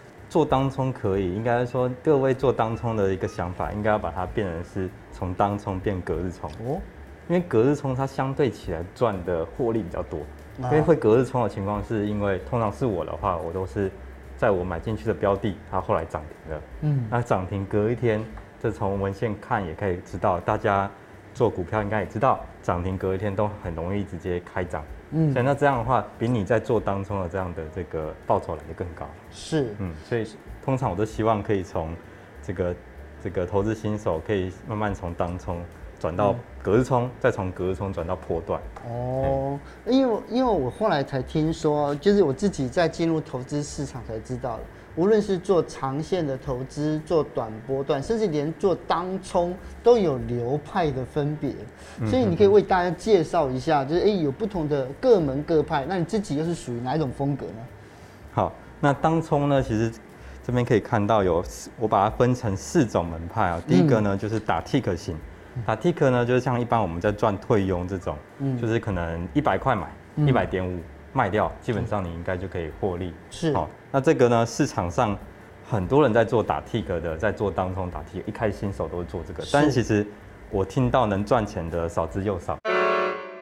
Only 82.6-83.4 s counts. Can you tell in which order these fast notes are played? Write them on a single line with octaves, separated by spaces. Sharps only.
A3 F#3 G3 G#2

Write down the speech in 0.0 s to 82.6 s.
做当冲可以，应该是说各位做当冲的一个想法，应该要把它变成是从当冲变隔日冲。哦，因为隔日冲它相对起来赚的获利比较多，因为会隔日冲的情况是因为通常是我的话，我都是在我买进去的标的，它后来涨停了，嗯，那涨停隔一天，这从文献看也可以知道大家。做股票应该也知道，涨停隔一天都很容易直接开涨，嗯，所以那这样的话，比你在做当冲的这样的这个报酬来的更高。是，嗯，所以通常我都希望可以从这个这个投资新手可以慢慢从当冲转到隔日冲，再从隔日冲转到破段。哦，因为因为我后来才听说，就是我自己在进入投资市场才知道的。无论是做长线的投资，做短波段，甚至连做当冲都有流派的分别，所以你可以为大家介绍一下，就是哎、欸，有不同的各门各派，那你自己又是属于哪一种风格呢？好，那当冲呢，其实这边可以看到有，我把它分成四种门派啊。第一个呢，就是打 tick 型，打 tick 呢，就是像一般我们在赚退佣这种，嗯，就是可能一百块买 一百点五。卖掉，基本上你应该就可以获利。是，好，那这个呢，市场上 很多人在做打 tick 的，在做当中打 tick，一开始新手都会做这个，但是其实 我听到能赚钱的少之又少。